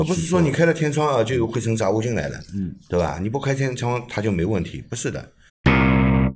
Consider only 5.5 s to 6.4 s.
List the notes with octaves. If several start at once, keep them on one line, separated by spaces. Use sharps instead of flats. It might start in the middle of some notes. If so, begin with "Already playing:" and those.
C2 A#2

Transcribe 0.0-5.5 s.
而不是说你开了天窗啊就有灰尘杂物进来了，嗯，对吧？你不开天窗它就没问题，不是的，